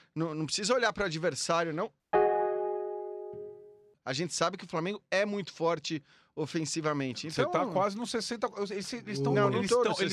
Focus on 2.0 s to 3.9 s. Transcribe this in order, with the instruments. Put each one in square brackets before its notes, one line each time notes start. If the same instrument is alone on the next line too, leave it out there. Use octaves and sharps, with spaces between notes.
[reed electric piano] F#4 G#4 D#5 G#5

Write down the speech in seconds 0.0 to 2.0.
não, não precisa olhar para o adversário, não.